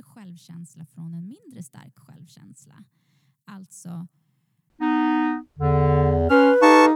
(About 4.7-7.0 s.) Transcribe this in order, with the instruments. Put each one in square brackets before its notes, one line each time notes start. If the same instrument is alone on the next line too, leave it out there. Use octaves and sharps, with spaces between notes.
[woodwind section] B3 D#4
[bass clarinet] E2 [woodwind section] D3
[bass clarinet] C#4 [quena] B4 [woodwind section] C6 F6
[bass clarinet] D#4 [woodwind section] G4 A4 F5 [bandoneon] A5 C#6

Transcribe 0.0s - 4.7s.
självkänsla från en mindre stark självkänsla. Alltså